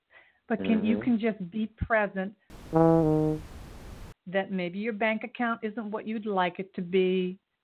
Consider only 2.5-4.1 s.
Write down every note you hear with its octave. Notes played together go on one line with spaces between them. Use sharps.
E3
D#3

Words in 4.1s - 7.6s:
that maybe your bank account isn't what you'd like it to be,